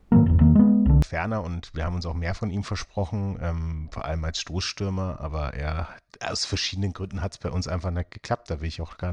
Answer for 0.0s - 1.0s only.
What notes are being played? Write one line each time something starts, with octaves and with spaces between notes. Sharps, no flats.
G#2 D#3 F#3 A#3
G1 E2
E2 D#3 A#3
G#3 B3
C2 D3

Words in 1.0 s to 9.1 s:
ferner und wir haben uns auch mehr von ihm versprochen, ähm, vor allem als Stoßstürmer, aber er, aus verschiedenen Gründen hat es bei uns einfach nicht geklappt. Da will ich auch gar